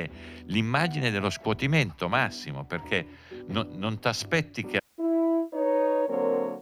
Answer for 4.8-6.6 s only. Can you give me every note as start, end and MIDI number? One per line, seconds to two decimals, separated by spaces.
4.99 5.42 64
5.53 6.06 63
5.53 6.06 71
5.53 6.06 73
6.08 6.56 50
6.08 6.56 54
6.08 6.56 58
6.08 6.56 60
6.08 6.56 70
6.08 6.56 73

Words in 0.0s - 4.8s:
è l'immagine dello scuotimento massimo, perché no, non ti aspetti